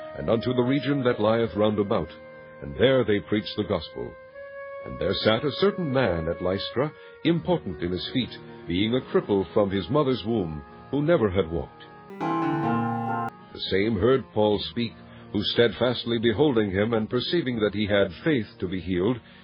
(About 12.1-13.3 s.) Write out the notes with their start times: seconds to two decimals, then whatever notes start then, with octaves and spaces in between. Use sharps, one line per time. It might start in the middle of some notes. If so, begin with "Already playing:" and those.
Already playing: G3
12.20 E3 C4 F4 A4 C5
12.42 D3
12.63 A#2 C4 F4 A4 C5
13.06 C4 F4 A4 C5